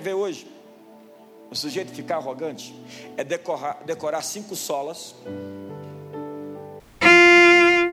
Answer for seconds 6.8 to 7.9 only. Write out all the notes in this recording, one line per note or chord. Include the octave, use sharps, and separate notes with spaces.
F4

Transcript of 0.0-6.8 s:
ver hoje? O sujeito ficar arrogante é decorar, decorar cinco solas,